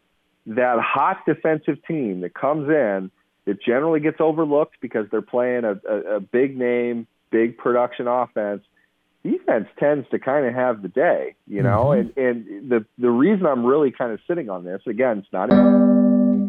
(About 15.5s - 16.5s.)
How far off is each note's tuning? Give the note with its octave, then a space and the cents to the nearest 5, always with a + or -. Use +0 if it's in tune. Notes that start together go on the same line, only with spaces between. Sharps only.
G3 +35 B3 +0 D5 +0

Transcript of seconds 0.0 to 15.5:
That hot defensive team that comes in that generally gets overlooked because they're playing a, a, a big name, big production offense defense tends to kind of have the day, you know, mm-hmm. and and the the reason I'm really kind of sitting on this again, it's not